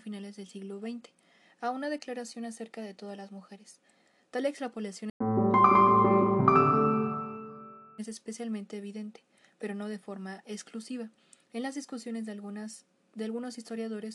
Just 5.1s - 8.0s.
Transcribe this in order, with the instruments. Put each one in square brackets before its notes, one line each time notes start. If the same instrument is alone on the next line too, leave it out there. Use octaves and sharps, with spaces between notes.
[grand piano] A2
G3
G3 C6
D6
G3 C6
A2
G3
G3
C3
D6
D3 E6
A3